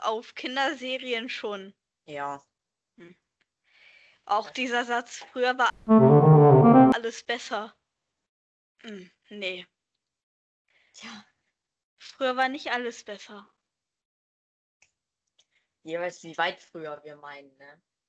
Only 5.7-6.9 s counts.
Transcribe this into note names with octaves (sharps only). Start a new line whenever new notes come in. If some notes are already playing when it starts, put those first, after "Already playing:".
A3
C3
D3
D#3
D3
C3
A#3
C4